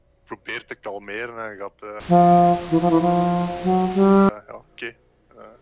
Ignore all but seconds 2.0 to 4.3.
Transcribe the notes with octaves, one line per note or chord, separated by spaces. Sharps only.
F3
E3
F3
E3
F3
F#3
G3